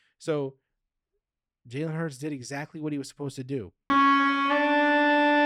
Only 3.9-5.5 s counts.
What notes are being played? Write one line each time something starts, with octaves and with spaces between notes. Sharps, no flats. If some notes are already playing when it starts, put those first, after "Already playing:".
Already playing: C#4
D4